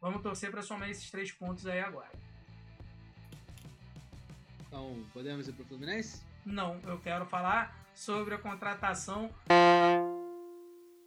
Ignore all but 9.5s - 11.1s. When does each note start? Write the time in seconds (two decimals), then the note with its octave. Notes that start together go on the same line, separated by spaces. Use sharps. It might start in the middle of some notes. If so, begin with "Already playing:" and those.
Already playing: F3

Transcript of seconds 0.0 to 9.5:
vamos torcer para somar esses três pontos aí agora. Então, podemos ir pro Fluminense? Não, eu quero falar sobre a contratação.